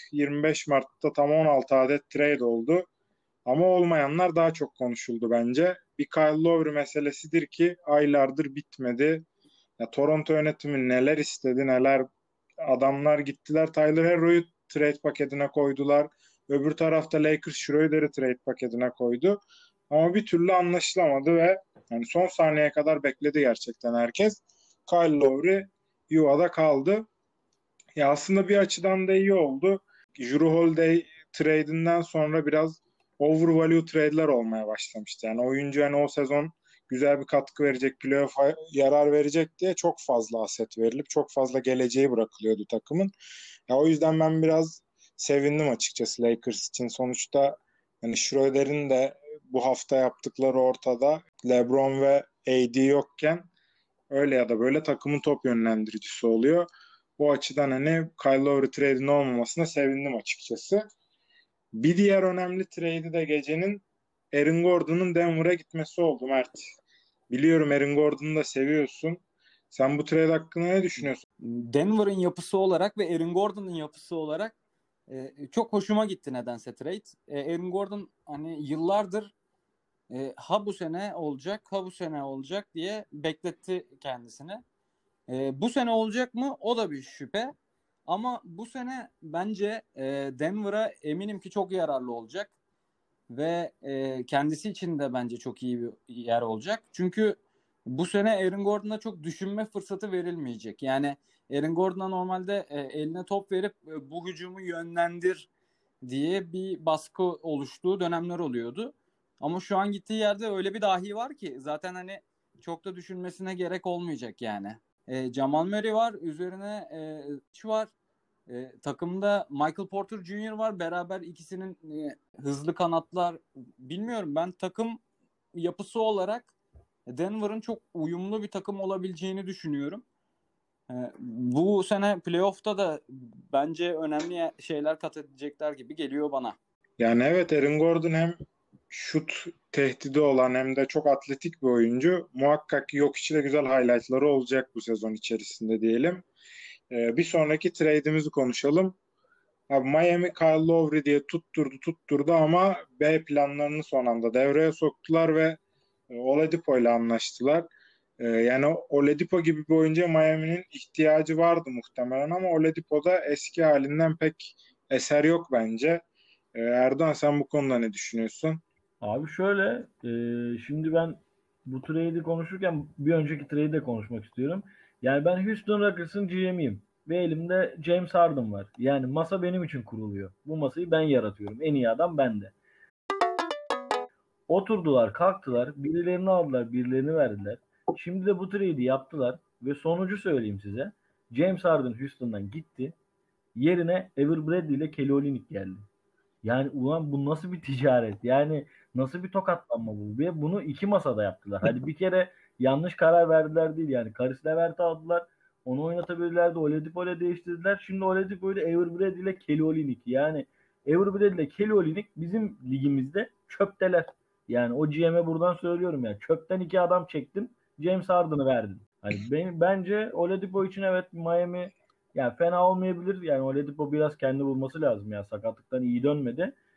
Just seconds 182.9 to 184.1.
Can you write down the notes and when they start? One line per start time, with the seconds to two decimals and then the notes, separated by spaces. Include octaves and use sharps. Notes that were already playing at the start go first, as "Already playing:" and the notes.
183.10 G4
183.21 F#4 A4 F5
183.39 E4 F4
183.51 D5
183.70 B3 C#5
183.91 G#3 B3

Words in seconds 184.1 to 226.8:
Oturdular, kalktılar, birilerini aldılar, birilerini verdiler. Şimdi de bu trade'i yaptılar ve sonucu söyleyeyim size. James Harden Houston'dan gitti. Yerine Ever Bradley ile Kelly Olynyk geldi. Yani ulan bu nasıl bir ticaret? Yani nasıl bir tokatlanma bu? Ve bunu iki masada yaptılar. Hadi bir kere yanlış karar verdiler değil yani. Karis Levert'i aldılar. Onu oynatabilirlerdi. Oladipo ile değiştirdiler. Şimdi Oladipo ile Everbred ile Kelly Olynyk. Yani Everbred ile Kelly Olynyk bizim ligimizde çöpteler. Yani o GM'e buradan söylüyorum ya. Çöpten iki adam çektin. James Harden'ı verdin. Hani ben, bence Oladipo için evet Miami yani fena olmayabilir. Yani Oladipo biraz kendi bulması lazım ya. Sakatlıktan iyi dönmedi.